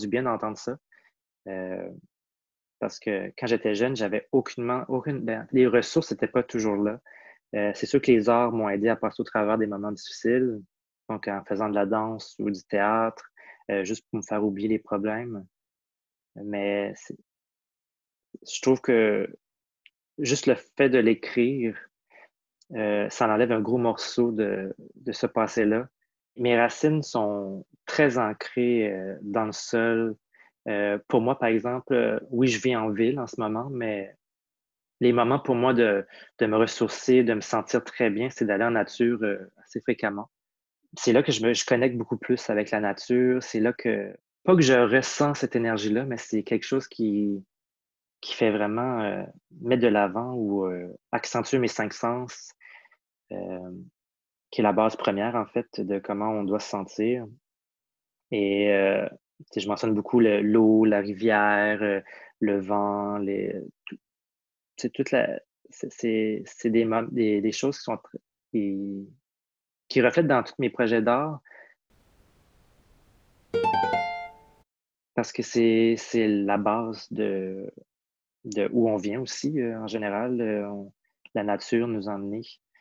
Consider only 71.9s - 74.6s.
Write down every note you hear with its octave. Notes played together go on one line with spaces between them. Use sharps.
A#4
A5
G5
B4
F5